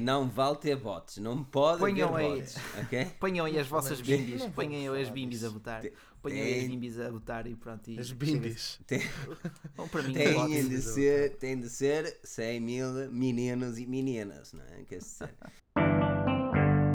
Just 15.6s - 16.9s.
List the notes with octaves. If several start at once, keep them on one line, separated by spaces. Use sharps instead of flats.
G1 G2 E3 D4
D4
C4
G1 G2 D3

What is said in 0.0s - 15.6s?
okay? não vale ter bots, não pode ponham aí, bots, ok? Ponham aí as vossas bimbis, ponham aí as bimbis a votar, ponham aí as bimbis a votar e pronto. E as bimbis. Tem, Bom, para mim, tem, de ser, tem de ser 100 mil meninos e meninas, não é? Quer dizer,